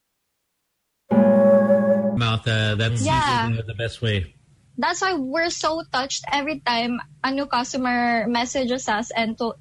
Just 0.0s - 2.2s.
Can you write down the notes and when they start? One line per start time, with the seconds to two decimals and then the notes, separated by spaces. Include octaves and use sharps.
1.11 G2 A#2 G#3 C#5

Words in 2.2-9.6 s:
mouth. Uh, that's Yeah. the best way. that's why we're so touched every time a new customer messages us and to-